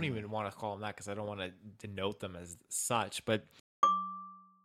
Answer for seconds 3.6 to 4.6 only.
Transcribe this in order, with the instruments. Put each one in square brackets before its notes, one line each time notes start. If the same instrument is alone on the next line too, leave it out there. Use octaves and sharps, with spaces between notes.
[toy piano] D6